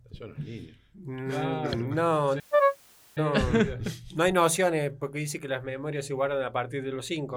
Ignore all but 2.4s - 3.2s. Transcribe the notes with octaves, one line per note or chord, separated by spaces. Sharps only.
D5
C#5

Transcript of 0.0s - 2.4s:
Son los niños. Mm, Claro. No, Sí.